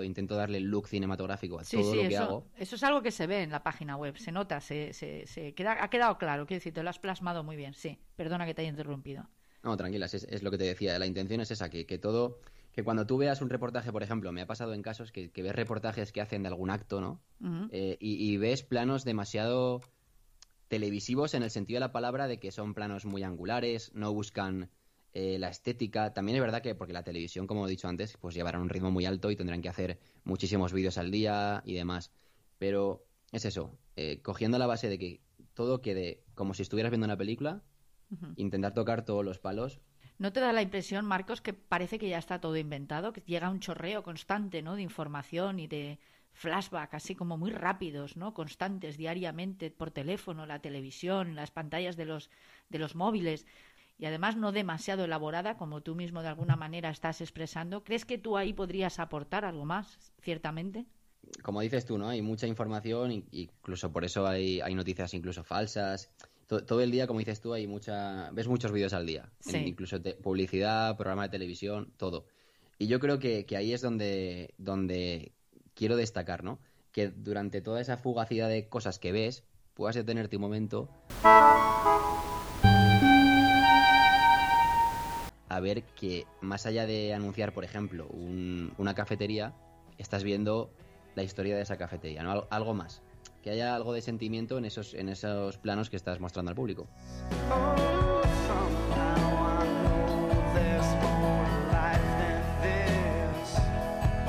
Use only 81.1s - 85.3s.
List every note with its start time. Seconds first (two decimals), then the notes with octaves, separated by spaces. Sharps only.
81.24 A3 E4 E5
81.40 D4
81.56 C#6
81.85 E4 G#4
82.64 G#2 G3 G5
83.02 C#4 G5
83.62 A#5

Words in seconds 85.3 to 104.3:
a ver que más allá de anunciar, por ejemplo, una cafetería, estás viendo la historia de esa cafetería, ¿no? Algo más. Que haya algo de sentimiento en esos, en esos planos que estás mostrando al público.